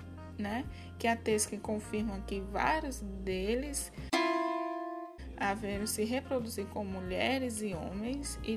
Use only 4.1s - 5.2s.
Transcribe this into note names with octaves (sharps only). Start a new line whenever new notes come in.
E4 F4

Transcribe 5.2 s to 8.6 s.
haveram se reproduzir com mulheres e homens e